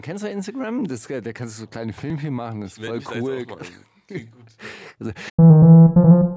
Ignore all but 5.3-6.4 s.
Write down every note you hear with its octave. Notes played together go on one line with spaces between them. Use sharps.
E3
D#3
E3
F3
E3
F3